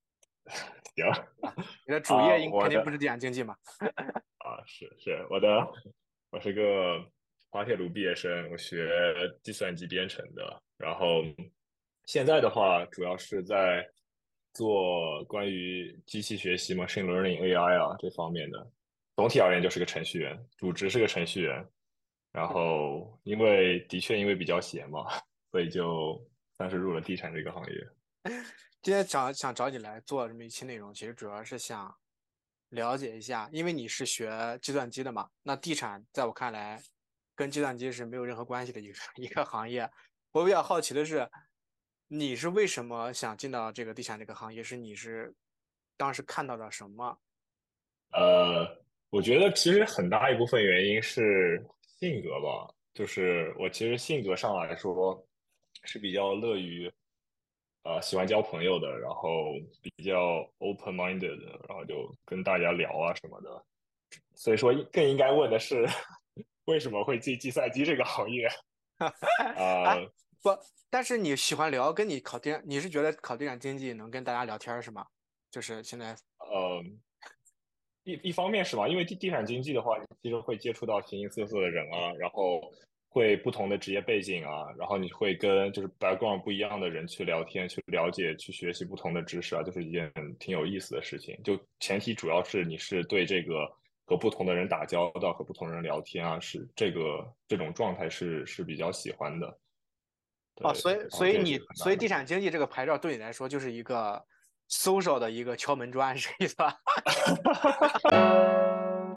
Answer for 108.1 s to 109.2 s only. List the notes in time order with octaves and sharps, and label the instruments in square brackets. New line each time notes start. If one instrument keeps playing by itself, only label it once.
[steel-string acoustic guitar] F#3 G#3 F#4 C#5 E5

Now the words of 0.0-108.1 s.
行，你的 主业应肯定不是地产经济嘛？啊，是是，我的，我是个滑铁卢毕业生，我学计算机编程的，然后现在的话，主要是在 做关于机器学习、machine learning、AI 啊这方面的。总体而言，就是个程序员，主职是个程序员。然后，因为的确因为比较闲嘛，所以就算是入了地产这个行业。今天想想找你来做这么一期内容，其实主要是想了解一下，因为你是学计算机的嘛，那地产在我看来跟计算机是没有任何关系的一个一个行业。我比较好奇的是，你是为什么想进到这个地产这个行业？是你是当时看到了什么？呃，我觉得其实很大一部分原因是性格吧，就是我其实性格上来说是比较乐于 呃喜欢交朋友的，然后比较 open minded 的，然后就跟大家聊啊什么的。所以说更应该问的是，为什么会进计算机这个行业？啊、不，但是你喜欢聊，跟你考地，你是觉得考地产经济能跟大家聊天是吗？就是现在，呃，一一方面是吧，因为地地产经济的话，其实会接触到形形色色的人啊，然后 会不同的职业背景啊，然后你会跟就是 background 不一样的人去聊天，去了解，去学习不同的知识啊，就是一件挺有意思的事情。就前提主要是你是对这个和不同的人打交道，和不同人聊天啊，是这个这种状态是是比较喜欢的。哦，所以所以你所以地产经济这个牌照对你来说就是一个 social 的一个敲门砖，是这意思吧？